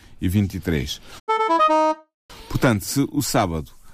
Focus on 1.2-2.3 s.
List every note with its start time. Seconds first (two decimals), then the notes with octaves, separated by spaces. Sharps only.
1.29 A4
1.39 A4
1.49 E4
1.59 D#5
1.69 D#4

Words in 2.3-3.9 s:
Portanto, se o sábado